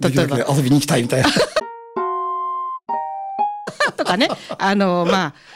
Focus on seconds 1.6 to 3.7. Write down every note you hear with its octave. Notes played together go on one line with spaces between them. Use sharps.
A#4
F#4 F5 A5 C6
D#5 G5 A#5
G#5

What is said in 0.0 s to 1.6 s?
できるだけ遊びに行きたいみたいな。